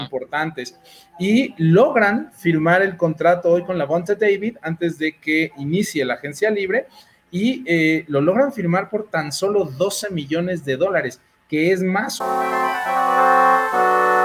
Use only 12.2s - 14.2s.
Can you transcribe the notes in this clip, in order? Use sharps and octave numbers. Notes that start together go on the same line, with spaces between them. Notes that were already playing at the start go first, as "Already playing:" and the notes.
Already playing: F#3 A3 C4
E5 G5
A5 C6
G5 B5
F#5 A5
F#3 C4 F#4 E5 G5
D5 F#5
B4 D5
A4 C5
F#3 B3 D4 F#4 A4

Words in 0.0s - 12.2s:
importantes. Y logran firmar el contrato hoy con Lavonte David antes de que inicie la agencia libre y eh, lo logran firmar por tan solo 12 millones de dólares, que es más